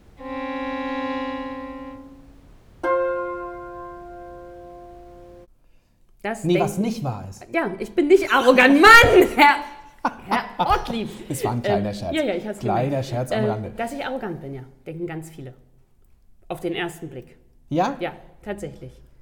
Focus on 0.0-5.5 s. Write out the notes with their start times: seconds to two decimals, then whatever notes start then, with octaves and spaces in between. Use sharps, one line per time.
0.21 C4 C#4
2.83 F4 C5 F5 C6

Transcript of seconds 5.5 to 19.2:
Das Nee, was nicht wahr ist. Ja, ich bin nicht arrogant, Mann! Herr, Herr Ortlieb. Es war ein kleiner Scherz. Ja, ja, ich hab's Kleiner gemerkt. Scherz am Äh, Rande. Dass ich arrogant bin, ja. Denken ganz viele. Auf den ersten Blick. Ja? Ja, tatsächlich.